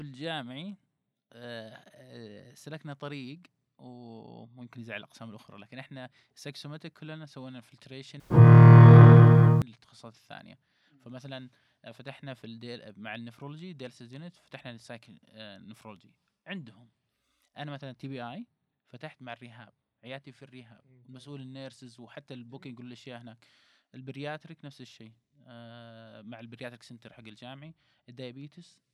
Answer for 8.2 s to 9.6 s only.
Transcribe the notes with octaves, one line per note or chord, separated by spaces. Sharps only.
A#2 D#3